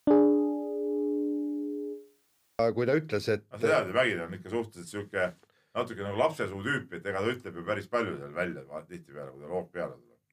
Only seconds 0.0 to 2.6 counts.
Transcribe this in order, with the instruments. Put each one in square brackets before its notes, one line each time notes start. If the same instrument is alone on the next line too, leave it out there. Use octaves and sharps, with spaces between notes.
[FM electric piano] D4 G#4